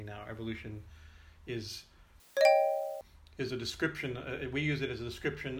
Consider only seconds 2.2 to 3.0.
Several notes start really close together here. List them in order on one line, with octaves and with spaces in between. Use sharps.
C#5 D#5 G5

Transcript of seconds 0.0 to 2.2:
now. Evolution is